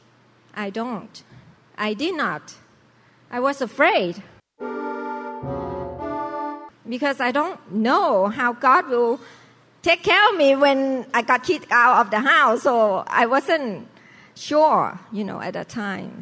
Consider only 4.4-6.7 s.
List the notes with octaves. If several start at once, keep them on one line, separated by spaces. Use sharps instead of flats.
B3 D4 G4 A4 A#4
E1 C2 C#3 F3 F#3
D4 E4 G#4 E5